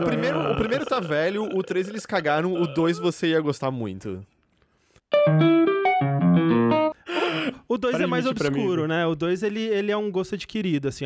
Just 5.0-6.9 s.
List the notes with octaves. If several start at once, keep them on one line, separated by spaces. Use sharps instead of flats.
D5
D#3
E4
G4
F#5
C#3
F2
E3
A#2
D#4